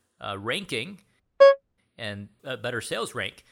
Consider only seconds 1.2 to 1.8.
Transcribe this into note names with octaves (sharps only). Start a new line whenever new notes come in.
C#5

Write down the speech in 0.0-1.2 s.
uh, ranking